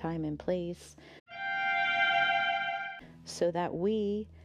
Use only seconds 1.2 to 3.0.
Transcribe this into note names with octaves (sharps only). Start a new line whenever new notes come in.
F5 G5